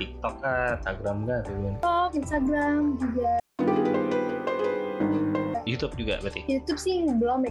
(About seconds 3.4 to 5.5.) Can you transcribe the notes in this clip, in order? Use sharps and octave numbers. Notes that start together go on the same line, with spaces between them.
G2 D#3 B3 F4
G4
G#4
B4
C5
B4
B4
C5
G#4
B4
G#1 G2 D#3
C5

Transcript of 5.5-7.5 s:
YouTube juga berarti. YouTube sih belum ya.